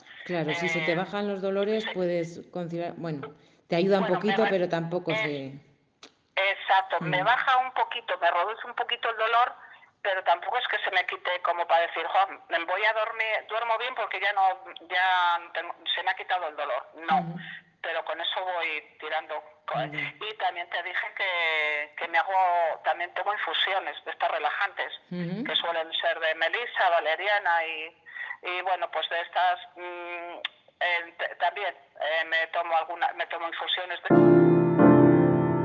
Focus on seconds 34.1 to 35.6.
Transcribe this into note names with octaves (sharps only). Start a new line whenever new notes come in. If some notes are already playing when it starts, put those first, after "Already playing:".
Already playing: C3 E3 A3 D4 F4
C3 E3 A3 D4 F4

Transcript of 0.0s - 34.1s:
Claro, si se te eh, bajan los dolores puedes considerar, bueno, te ayuda un poquito, pero tampoco se... Exacto, me mm. baja un poquito, me reduce un poquito el dolor, pero tampoco es que se me quite como para decir, me voy a dormir, duermo bien porque ya no, ya se me ha quitado el dolor. No, pero con eso voy tirando. Y también te dije que, que, me hago, también tengo infusiones de estas relajantes, que suelen ser de melisa, valeriana y, y bueno, pues de estas mm, también eh, me tomo alguna, me tomo infusiones de